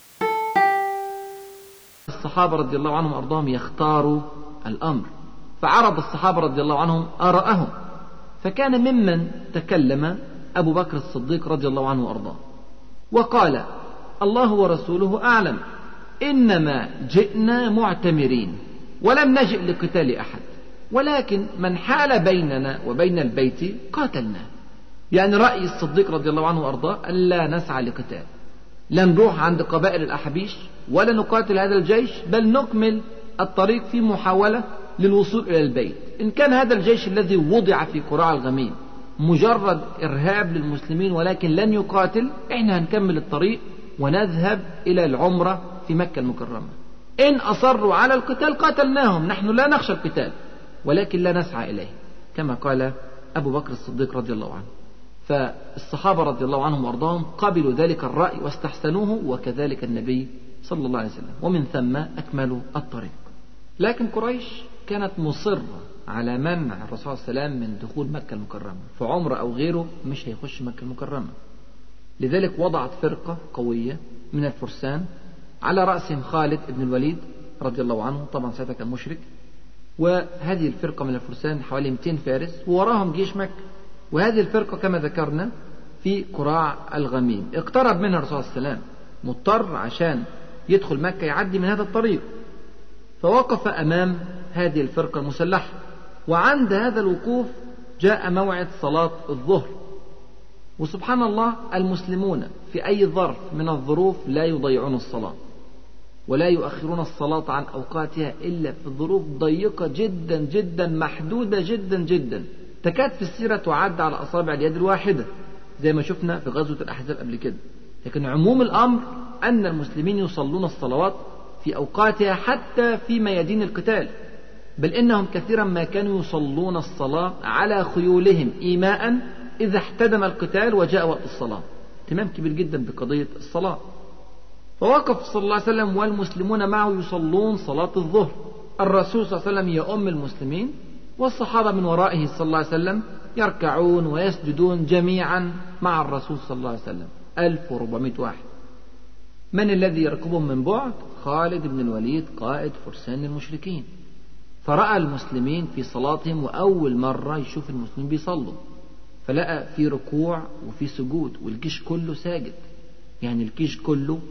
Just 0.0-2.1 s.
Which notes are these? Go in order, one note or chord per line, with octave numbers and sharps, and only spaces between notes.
A4
G4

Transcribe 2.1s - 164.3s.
الصحابة رضي الله عنهم وأرضاهم يختاروا الأمر. فعرض الصحابة رضي الله عنهم آراءهم. فكان ممن تكلم أبو بكر الصديق رضي الله عنه وأرضاه. وقال الله ورسوله أعلم. إنما جئنا معتمرين ولم نجئ لقتال أحد. ولكن من حال بيننا وبين البيت قاتلنا. يعني رأي الصديق رضي الله عنه وأرضاه ألا نسعى لقتال. لا نروح عند قبائل الأحابيش ولا نقاتل هذا الجيش بل نكمل الطريق في محاولة للوصول إلى البيت. إن كان هذا الجيش الذي وضع في قراع الغميم مجرد إرهاب للمسلمين ولكن لن يقاتل إحنا هنكمل الطريق ونذهب إلى العمرة في مكة المكرمة. إن أصروا على القتال قاتلناهم نحن لا نخشى القتال ولكن لا نسعى إليه. كما قال أبو بكر الصديق رضي الله عنه. فالصحابة رضي الله عنهم وأرضاهم قبلوا ذلك الرأي واستحسنوه وكذلك النبي صلى الله عليه وسلم. ومن ثم أكملوا الطريق. لكن قريش كانت مصرة على منع الرسول صلى الله عليه وسلم من دخول مكة المكرمة. فعمر أو غيره مش هيخش مكة المكرمة. لذلك وضعت فرقة قوية من الفرسان على رأسهم خالد بن الوليد رضي الله عنه طبعا ساعتها كان مشرك. وهذه الفرقة من الفرسان حوالي 200 فارس ووراهم جيش مكة. وهذه الفرقة كما ذكرنا في قراع الغميم. اقترب منها الرسول صلى الله عليه وسلم مضطر عشان يدخل مكة يعدي من هذا الطريق. فوقف أمام هذه الفرقة المسلحة. وعند هذا الوقوف جاء موعد صلاة الظهر. وسبحان الله المسلمون في أي ظرف من الظروف لا يضيعون الصلاة ولا يؤخرون الصلاة عن أوقاتها إلا في ظروف ضيقة جدا جدا محدودة جدا جدا. تكاد في السيرة تعد على أصابع اليد الواحدة زي ما شفنا في غزوة الأحزاب قبل كده. لكن عموم الأمر أن المسلمين يصلون الصلوات في أوقاتها حتى في ميادين القتال. بل إنهم كثيرا ما كانوا يصلون الصلاة على خيولهم إيماء إذا احتدم القتال وجاء وقت الصلاة. اهتمام كبير جدا بقضية الصلاة. فوقف صلى الله عليه وسلم والمسلمون معه يصلون صلاة الظهر. الرسول صلى الله عليه وسلم يؤم المسلمين والصحابة من ورائه صلى الله عليه وسلم يركعون ويسجدون جميعا مع الرسول صلى الله عليه وسلم. 1400 واحد. من الذي يركبهم من بعد؟ خالد بن الوليد قائد فرسان المشركين. فرأى المسلمين في صلاتهم وأول مرة يشوف المسلمين بيصلوا فلقى في ركوع وفي سجود والجيش كله ساجد. يعني الجيش كله